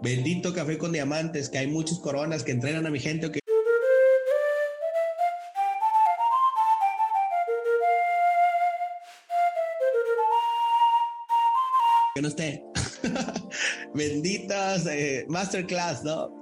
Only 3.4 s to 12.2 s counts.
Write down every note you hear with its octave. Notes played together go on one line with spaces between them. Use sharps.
A4
A#4
C5
C5
D5
E5
E5
F5
G5
A5
A5
F5
A#5
C6
A5
G5
A5
G5
F5
A#4
A#4
F5
F5
E5
C5
A#4
A#4
A5
A#5
A#5
C6
C6
A#5